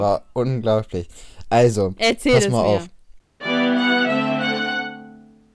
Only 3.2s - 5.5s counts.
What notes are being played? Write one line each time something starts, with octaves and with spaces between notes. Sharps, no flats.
E3 G3 B3 D5
F#5
D3 A3 C4 E5
F#5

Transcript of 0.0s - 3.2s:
war unglaublich. Also, Erzähl pass mal auf.